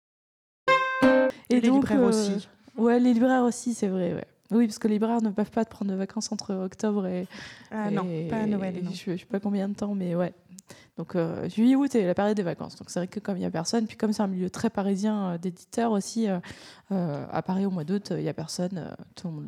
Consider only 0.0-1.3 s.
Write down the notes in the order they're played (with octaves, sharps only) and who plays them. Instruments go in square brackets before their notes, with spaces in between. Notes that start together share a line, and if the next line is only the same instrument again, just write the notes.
[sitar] C5
[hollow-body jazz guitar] C4 D4 D#4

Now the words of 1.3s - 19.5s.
Et les donc, libraires euh, aussi. Ouais, les libraires aussi, c'est vrai, ouais. Oui, parce que les libraires ne peuvent pas te prendre de vacances entre octobre et. Ah non, pas à Noël. et non. Je, je sais pas combien de temps, mais ouais. Donc euh, juillet, août et la période des vacances. Donc c'est vrai que comme il y a personne, puis comme c'est un milieu très parisien euh, d'éditeurs aussi, euh, euh, à Paris au mois d'août, euh, il y a personne, euh, tout le monde